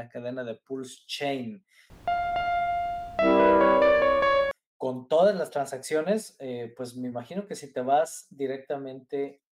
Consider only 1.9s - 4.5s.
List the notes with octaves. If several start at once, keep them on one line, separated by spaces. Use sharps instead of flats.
F5
F5
G3 C4 E4 G4 A#4 E5
B4
C#5
D5
C#5
C#5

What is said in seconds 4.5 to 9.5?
Con todas las transacciones, eh, pues me imagino que si te vas directamente